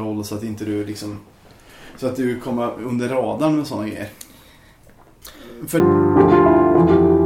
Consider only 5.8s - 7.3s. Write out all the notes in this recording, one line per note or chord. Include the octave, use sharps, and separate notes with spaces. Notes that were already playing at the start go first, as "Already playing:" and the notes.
Already playing: G2 D3 F3 F4 G4
D2 D3 F3 G4
F4
E4
F2 E3 F4
G4